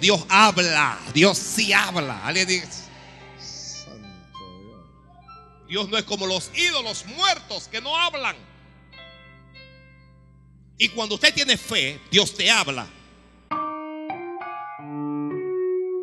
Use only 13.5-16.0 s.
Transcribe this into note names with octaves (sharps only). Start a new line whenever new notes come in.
D#4 D6
F4 G5
F5 F#5 G#5 D6 F#6
D3
F#4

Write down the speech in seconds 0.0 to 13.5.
Dios habla. Dios sí habla. ¿Alguien dice? Dios no es como los ídolos muertos que no hablan. Y cuando usted tiene fe, Dios te habla.